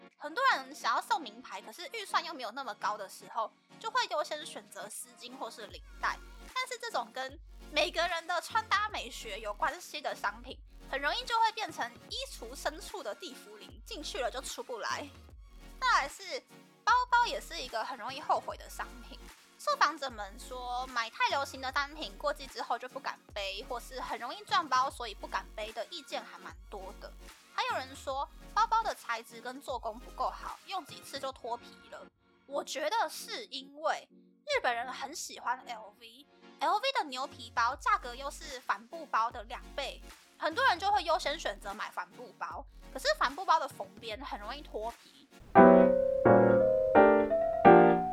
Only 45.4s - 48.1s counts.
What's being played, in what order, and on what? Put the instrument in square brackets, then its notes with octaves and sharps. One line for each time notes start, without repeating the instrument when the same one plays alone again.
[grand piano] F#3 B3 E4 G4 [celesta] C5
[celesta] C#5
C5
[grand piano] A#2 G3 A#3 C#4 F#4 [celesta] C5
[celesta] B4
C5
D#5
[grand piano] A3 D4 G4 A#4
[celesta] E5
F5
F5
[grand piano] F3 A#3 D4 G4 [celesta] F#5